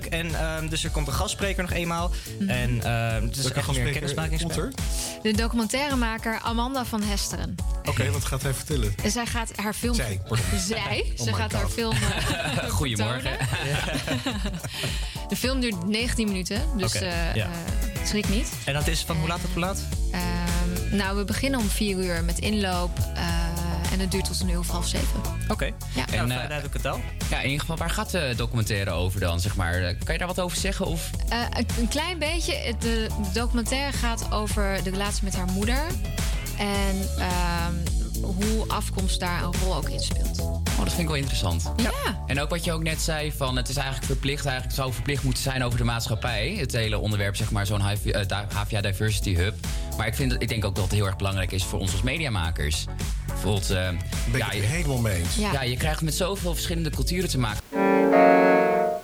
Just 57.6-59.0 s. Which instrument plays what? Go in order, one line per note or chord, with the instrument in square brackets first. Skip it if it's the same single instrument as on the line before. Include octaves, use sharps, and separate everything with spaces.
[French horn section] E3 A#3 A4 [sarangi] G3 [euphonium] C#4
[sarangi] F#3 [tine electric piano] D#5 F5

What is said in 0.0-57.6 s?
En ehm, dus er komt een gastspreker nog eenmaal. Mhm. En ehm, het is Welke echt meer een kennismakingsgesprek. er? De documentairemaker Amanda van Hesteren. Oké, wat gaat hij vertellen? En zij gaat haar film. Zij, pardon. Zij. Oh ze gaat haar God. film. eh, Goedemorgen. De film duurt 19 minuten, dus eh, ja. eh, schrik niet. En dat is van hoe laat tot hoe laat? Nou, we beginnen om 4 uur met inloop. eh, en het duurt tot een uur of half zeven. Oké. Ja. En En, uh, eh, duidelijk het al. Ja, in ieder geval, waar gaat de documentaire over dan, zeg maar? Eh, Kan je daar wat over zeggen? Of... Eh, een, klein beetje. De documentaire gaat over de relatie met haar moeder. En ehm, hoe afkomst daar een rol ook in speelt. Oh, dat vind ik wel interessant. Ja. En ook wat je ook net zei, van het is eigenlijk verplicht, eigenlijk zou verplicht moeten zijn over de maatschappij. Het hele onderwerp, zeg maar, zo'n HV eh, HVA Diversity Hub. Maar ik, vind, ik denk ook dat het heel erg belangrijk is voor ons als mediamakers. Bijvoorbeeld, eh, Ben ja, het je, helemaal mee eens. Ja. ja, je krijgt met zoveel verschillende culturen te maken.